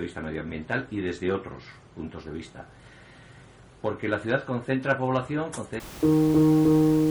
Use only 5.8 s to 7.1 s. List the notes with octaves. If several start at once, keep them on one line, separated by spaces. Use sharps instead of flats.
D#3
D#3
D#3